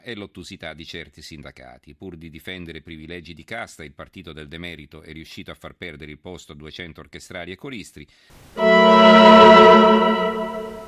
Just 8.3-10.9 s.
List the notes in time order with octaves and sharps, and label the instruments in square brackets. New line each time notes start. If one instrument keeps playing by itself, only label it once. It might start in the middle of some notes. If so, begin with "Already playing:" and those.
[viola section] F#3 A3 A#4 E5 B5